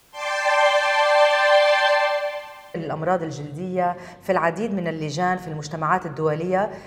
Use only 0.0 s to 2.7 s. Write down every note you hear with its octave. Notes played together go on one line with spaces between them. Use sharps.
D5 G5 A5 C6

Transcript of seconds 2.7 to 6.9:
للأمراض الجلدية في العديد من اللجان في المجتمعات الدولية